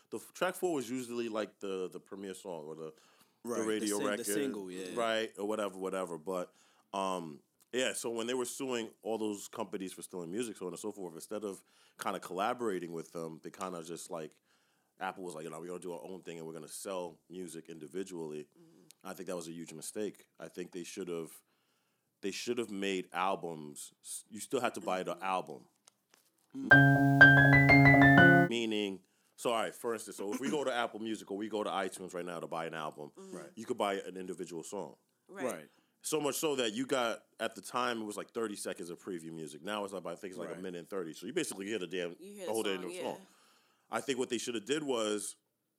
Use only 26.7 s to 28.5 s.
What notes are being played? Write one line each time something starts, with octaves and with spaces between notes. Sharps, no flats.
C#3 G6
C#3
C#3 G6
G#6
C#3
B6
C#3 C7
B6
C#3
A6
F3 F#6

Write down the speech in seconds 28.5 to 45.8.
meaning. So, all right, for instance, so if we go to Apple Music or we go to iTunes right now to buy an album, Right. you could buy an individual song. Right. Right. So much so that you got at the time it was like thirty seconds of preview music. Now it's like I think it's like a minute and thirty. So you basically hear the damn hear the the whole song, damn yeah. song. I think what they should have did was